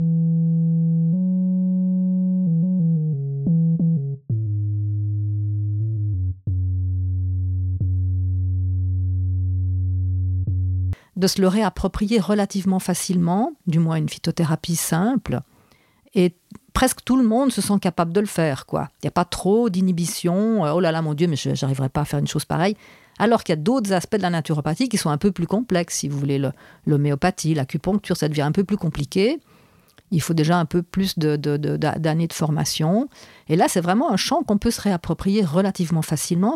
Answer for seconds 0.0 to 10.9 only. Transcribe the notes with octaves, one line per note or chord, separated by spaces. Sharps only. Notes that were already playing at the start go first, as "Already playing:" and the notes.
Already playing: E3
F#3
E3
F#3
E3
D#3
C#3
E3
E3
C#3
A2
G#2
A2
G#2
F#2
F#2
F#2
F#2